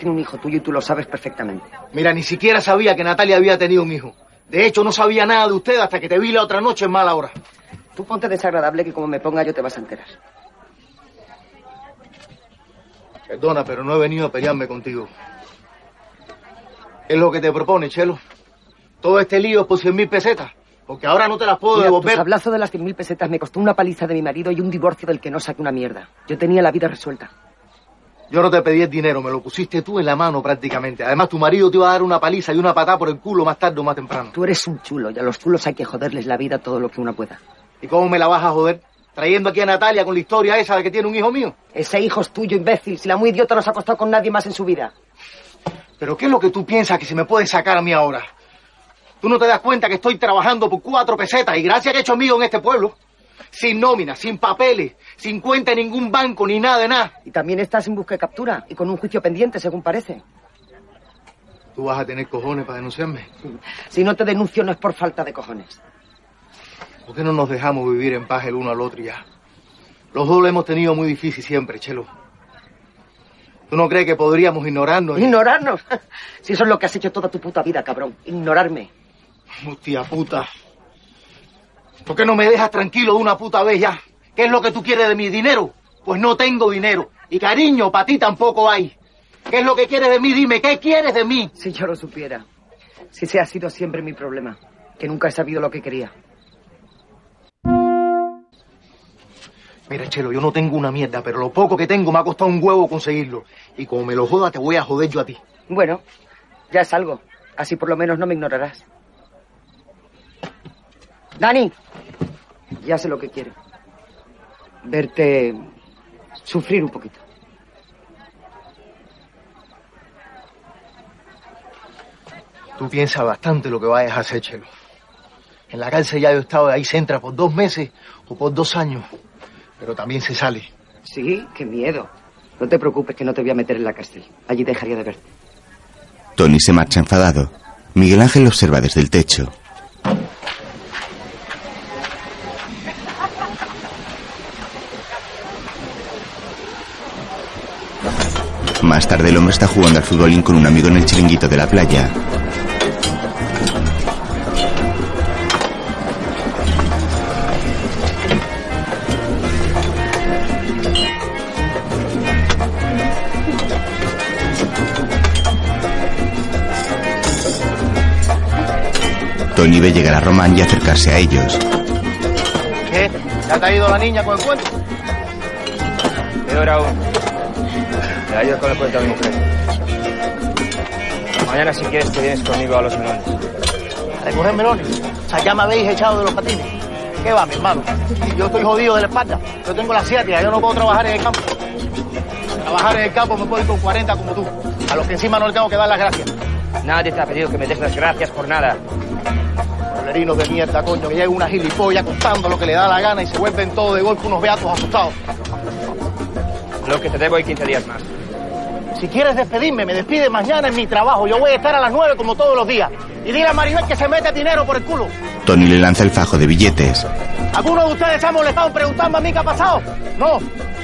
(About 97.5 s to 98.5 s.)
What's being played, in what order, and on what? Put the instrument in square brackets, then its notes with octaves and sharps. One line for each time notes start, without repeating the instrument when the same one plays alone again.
[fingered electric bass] B3 [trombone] F4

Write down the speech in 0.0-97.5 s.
tiene un hijo tuyo y tú lo sabes perfectamente. Mira, ni siquiera sabía que Natalia había tenido un hijo. De hecho, no sabía nada de usted hasta que te vi la otra noche en mala hora. Tú ponte desagradable que como me ponga yo te vas a enterar. Perdona, pero no he venido a pelearme contigo. ¿Qué es lo que te propone, Chelo? Todo este lío es por cien mil pesetas. Porque ahora no te las puedo Mira, devolver. sablazo de las 100.000 pesetas me costó una paliza de mi marido y un divorcio del que no saqué una mierda. Yo tenía la vida resuelta. Yo no te pedí el dinero, me lo pusiste tú en la mano prácticamente. Además, tu marido te iba a dar una paliza y una patada por el culo más tarde o más temprano. Tú eres un chulo y a los chulos hay que joderles la vida todo lo que uno pueda. ¿Y cómo me la vas a joder? Trayendo aquí a Natalia con la historia esa de que tiene un hijo mío. Ese hijo es tuyo, imbécil. Si la muy idiota no se ha acostado con nadie más en su vida. ¿Pero qué es lo que tú piensas que se me puede sacar a mí ahora? ¿Tú no te das cuenta que estoy trabajando por cuatro pesetas y gracias que he hecho mío en este pueblo? Sin nómina, sin papeles, sin cuenta en ningún banco, ni nada de nada. Y también estás en busca de captura y con un juicio pendiente, según parece. ¿Tú vas a tener cojones para denunciarme? Si no te denuncio no es por falta de cojones. ¿Por qué no nos dejamos vivir en paz el uno al otro ya? Los dos lo hemos tenido muy difícil siempre, Chelo. ¿Tú no crees que podríamos ignorarnos? ¿Ignorarnos? Si eso es lo que has hecho toda tu puta vida, cabrón. Ignorarme. Hostia puta. ¿Por qué no me dejas tranquilo de una puta vez ya? ¿Qué es lo que tú quieres de mi dinero? Pues no tengo dinero. Y cariño, para ti tampoco hay. ¿Qué es lo que quieres de mí? Dime, ¿qué quieres de mí? Si yo lo supiera. Si ese ha sido siempre mi problema. Que nunca he sabido lo que quería.